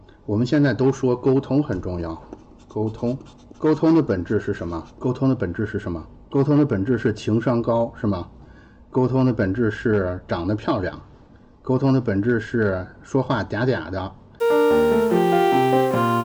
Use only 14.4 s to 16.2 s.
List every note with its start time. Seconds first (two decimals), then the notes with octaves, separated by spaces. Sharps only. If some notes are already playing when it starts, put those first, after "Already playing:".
Already playing: A#4
14.50 D4
14.70 D#2
14.91 A3
15.11 F3 G4
15.32 F4
15.52 C3
15.73 C4
15.93 A#2 F4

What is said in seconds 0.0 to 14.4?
我们现在都说沟通很重要，沟通，沟通的本质是什么？沟通的本质是什么？沟通的本质是情商高，是吗？沟通的本质是长得漂亮，沟通的本质是说话嗲嗲的，